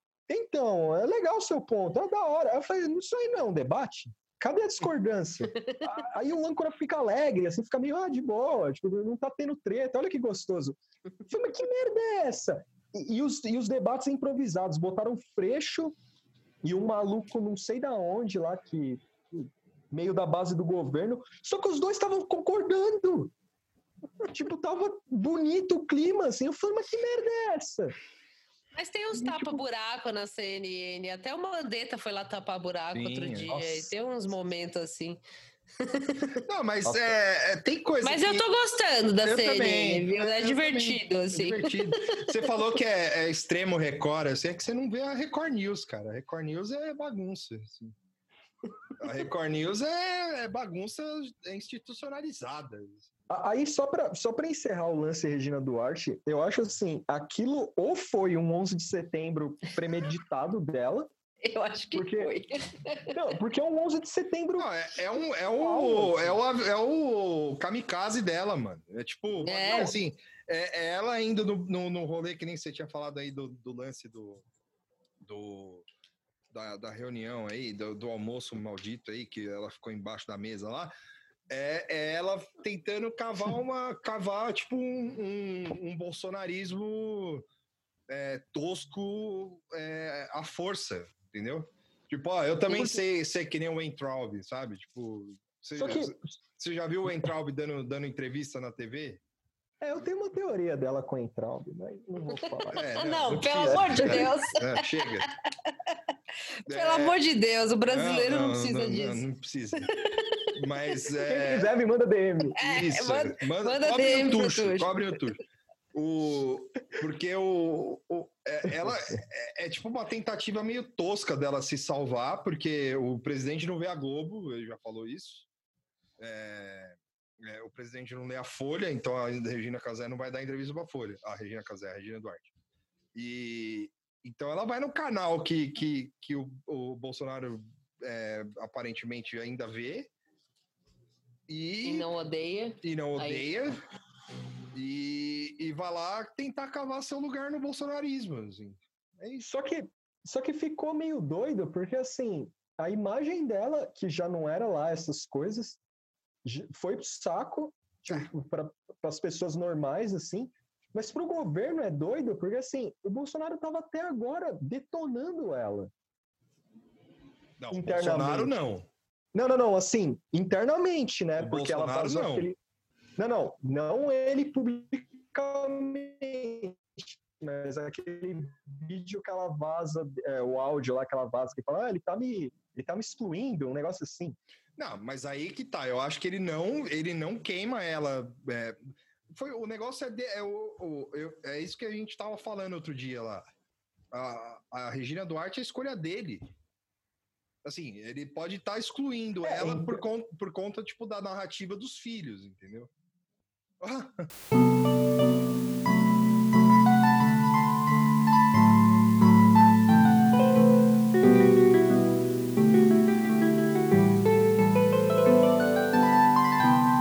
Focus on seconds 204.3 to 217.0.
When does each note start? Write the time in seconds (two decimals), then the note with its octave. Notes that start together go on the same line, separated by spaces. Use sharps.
204.52 C3 F#3 B3 A4
204.85 D5
205.19 C3 F#3 B3 D5
205.86 C3 F#3 A3 B5
206.53 C3 F#3 A3 B5
206.70 B5
206.86 F#5
207.03 A5
207.20 D3 A3 B5
207.43 B5
207.54 C6
207.87 D3 A3 B5
208.27 A5
208.33 B5
208.54 A2 F#3 A3 C6
209.21 A2 F#3 A3 B5
209.55 A5
209.89 C3 E3 A3 G5
210.05 F#5
210.33 B4
210.39 C5
210.56 C3 E3 A3 B4
211.14 F#4
211.23 B2 G3 B3 G4
211.36 G4
211.40 F#4
211.57 F#4
211.74 E4
211.90 B2 G3 B3
212.57 D3 A3 G4
212.74 F#4
212.91 E4
213.08 G4
213.25 D3 G4
213.29 A3
213.42 E4
213.58 E4
213.75 F#4
213.91 A2 E3 G3 G4
214.26 A4
214.58 A2 E3 G3 A4
214.75 B4
214.93 C5
215.10 E5
215.18 B4
215.26 D3 G3 B3 A4
215.43 D5
215.60 F#5
215.76 G5
215.93 D3 G3 B3 A5
216.03 B5
216.13 A5
216.36 C6
216.44 B5
216.52 A5
216.60 C3 E3 B3 G5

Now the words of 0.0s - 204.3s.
Então, é legal o seu ponto, é da hora. Eu falei, isso aí não é um debate? Cadê a discordância? aí o âncora fica alegre, assim, fica meio, ah, de boa, tipo, não tá tendo treta, olha que gostoso. Eu falei, mas que merda é essa? E, e, os, e os debates improvisados, botaram Freixo e um maluco não sei da onde lá, que meio da base do governo, só que os dois estavam concordando. tipo, tava bonito o clima, assim. Eu falei, mas que merda é essa? Mas tem uns tapa-buraco tipo... na CNN. Até o Mandetta foi lá tapar buraco Sim, outro dia. Nossa. E tem uns momentos assim. Não, mas é, é, tem coisa. Mas que... eu tô gostando da eu CNN, também, viu? É divertido, também. assim. É divertido. Você falou que é, é, extremo Record, assim, é que você não vê a Record News, cara. A Record News é bagunça. Assim. A Record News é, é bagunça institucionalizada. Aí, só para só encerrar o lance Regina Duarte, eu acho assim, aquilo ou foi um 11 de setembro premeditado dela, Eu acho que Porque- foi. Não, porque é um 11 de setembro. Não, é, é um, é, o, é, o, é o kamikaze dela, mano. É tipo, É. não, assim, é, é ela indo no, no, no rolê que nem você tinha falado aí do, do lance do, do da, da reunião aí, do, do almoço maldito aí, que ela ficou embaixo da mesa lá. É, é ela tentando cavar uma, cavar tipo um, um, um bolsonarismo é, tosco é, à força, entendeu? Tipo, ó, eu também sei ser que nem o Weintraub, sabe? Tipo, você, que, você já viu o Weintraub dando, dando entrevista na TV? É, eu tenho uma teoria dela com a Entraub, mas não vou falar. É, Ah, não, pelo precisa. amor de É, Deus. é, chega. Pelo É, amor de Deus, o brasileiro não, precisa não, disso. Não, precisa. Mas Quem é. quiser, me manda DM. É, Isso, manda- manda, manda cobre DM o tucho, Tuxo. cobre o tucho. O, porque o, o- é- ela é, é tipo uma tentativa meio tosca dela se salvar, porque o presidente não vê a Globo, ele já falou isso. É, é, o presidente não lê a Folha, então a Regina Casé não vai dar entrevista para a Folha. A Regina Casé, a Regina Duarte. E então ela vai no canal que, que, que o, o Bolsonaro é, aparentemente ainda vê. E não odeia. e não Aí. odeia e, e vai lá tentar cavar seu lugar no bolsonarismo. Assim. É isso. Só que, só que ficou meio doido, porque assim, a imagem dela, que já não era lá essas coisas, foi pro saco tipo, para as pessoas normais, assim. Mas pro governo é doido, porque assim, o Bolsonaro tava até agora detonando ela. Não, Internamente. Bolsonaro não. Não, não, não, assim, internamente, né? O porque ela Bolsonaro, vazou não. aquele. Não, não, não ele publicamente, mas aquele vídeo que ela vaza, é, o áudio lá que ela vaza, que fala, ah, ele tá me. Ele tá me excluindo, um negócio assim. Não, mas aí que tá. Eu acho que ele não, ele não queima ela. é, foi o negócio é, de- é, o, o- é isso que a gente tava falando outro dia lá. A, a Regina Duarte é a escolha dele. Assim, ele pode estar excluindo É, ela então- por, con- por conta tipo da narrativa dos filhos, entendeu?